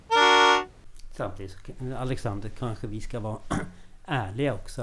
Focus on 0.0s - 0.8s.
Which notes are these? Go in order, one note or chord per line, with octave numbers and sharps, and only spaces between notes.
D4 F#4 A#4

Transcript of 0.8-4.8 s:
Samtidigt, Alexander, kanske vi ska vara ärliga också.